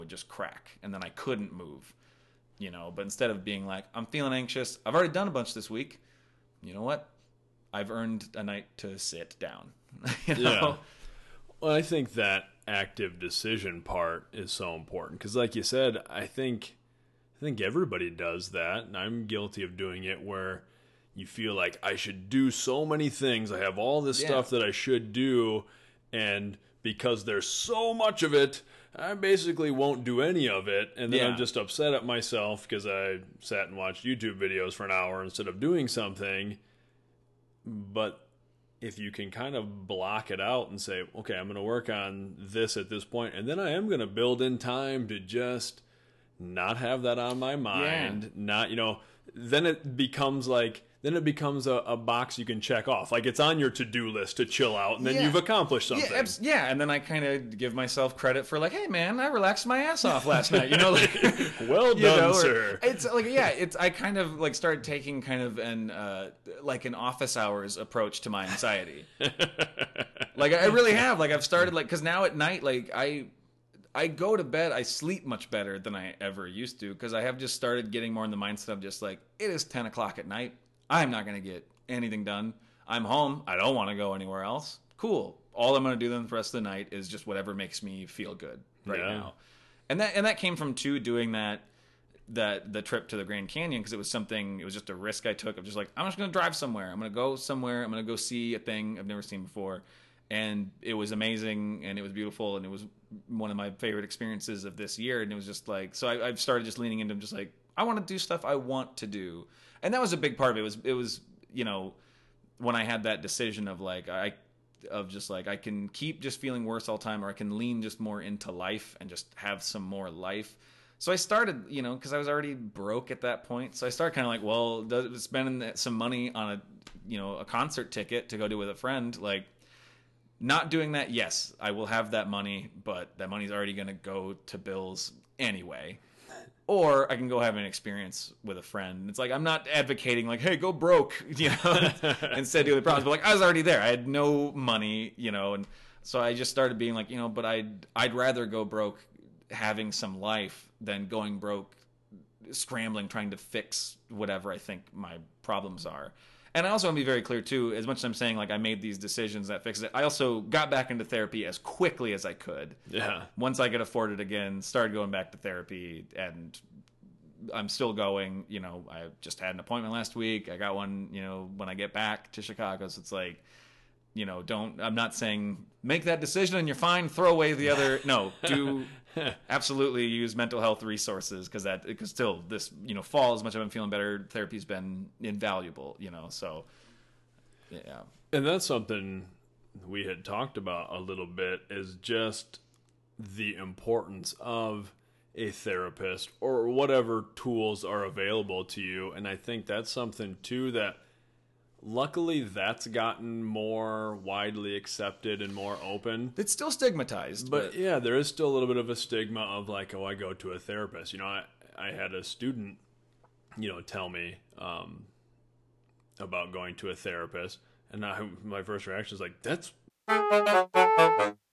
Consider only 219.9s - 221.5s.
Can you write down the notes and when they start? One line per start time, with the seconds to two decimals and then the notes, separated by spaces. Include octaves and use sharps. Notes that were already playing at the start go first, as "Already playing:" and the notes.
220.09 A3 G#4
220.31 G#3
220.47 G#3
220.53 F#3
220.75 F#3 A4
220.97 E3
221.19 G#2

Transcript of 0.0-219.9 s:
would just crack and then I couldn't move you know? But instead of being like I'm feeling anxious. I've already done a bunch this week. You know what? I've earned a night to sit down you know? Yeah. Well, I think that active decision part is so important because, like you said, I think I think everybody does that, and I'm guilty of doing it. Where you feel like I should do so many things, I have all this Yeah. stuff that I should do, and because there's so much of it, I basically won't do any of it, and then Yeah. I'm just upset at myself because I sat and watched YouTube videos for an hour instead of doing something. But if you can kind of block it out and say, okay, I'm going to work on this at this point, and then I am going to build in time to just not have that on my mind, yeah. not, you know, then it becomes like, then it becomes a, a, box you can check off. Like it's on your to do list to chill out, and then yeah. you've accomplished something. Yeah, yeah. and then I kind of give myself credit for like, hey man, I relaxed my ass off last night. You know, like, well done, know, sir. It's like yeah, it's I kind of like started taking kind of an uh, like an office hours approach to my anxiety. like I really have. Like I've started like because now at night, like I I go to bed, I sleep much better than I ever used to because I have just started getting more in the mindset of just like it is ten o'clock at night. I'm not going to get anything done. I'm home. I don't want to go anywhere else. Cool. All I'm going to do then the rest of the night is just whatever makes me feel good right yeah. now. And that and that came from two doing that that the trip to the Grand Canyon because it was something it was just a risk I took of just like I'm just going to drive somewhere. I'm going to go somewhere. I'm going to go see a thing I've never seen before. And it was amazing and it was beautiful and it was one of my favorite experiences of this year. And it was just like so I, I've started just leaning into just like I want to do stuff I want to do, and that was a big part of it. it was it was you know when I had that decision of like I of just like I can keep just feeling worse all the time, or I can lean just more into life and just have some more life. So I started, you know, because I was already broke at that point. So I started kind of like, well, spending some money on a, you know, a concert ticket to go do with a friend, like not doing that. Yes, I will have that money, but that money's already going to go to bills anyway or I can go have an experience with a friend. It's like I'm not advocating like, hey, go broke, you know, instead of the problems. But like I was already there. I had no money, you know, and so I just started being like, you know, but I'd I'd rather go broke having some life than going broke scrambling trying to fix whatever I think my problems are. And I also want to be very clear too. As much as I'm saying like I made these decisions that fixed it, I also got back into therapy as quickly as I could. Yeah. Once I could afford it again, started going back to therapy, and I'm still going. You know, I just had an appointment last week. I got one. You know, when I get back to Chicago, so it's like you know, don't. I'm not saying make that decision and you're fine. Throw away the other. No, do absolutely use mental health resources because that because still this you know fall as much as I'm feeling better. Therapy's been invaluable. You know, so yeah. And that's something we had talked about a little bit is just the importance of a therapist or whatever tools are available to you. And I think that's something too that Luckily, that's gotten more widely accepted and more open. It's still stigmatized, but, but, yeah, there is still a little bit of a stigma of like, oh, I go to a therapist. You know, I I had a student, you know, tell me um, about going to a therapist, and I, my first reaction is like, that's